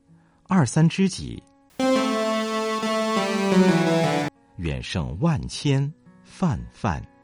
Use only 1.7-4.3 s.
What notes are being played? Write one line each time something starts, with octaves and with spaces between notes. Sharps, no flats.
C4
A3
A3
G3
F#3
E3
E3
D3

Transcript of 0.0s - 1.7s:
二三知己，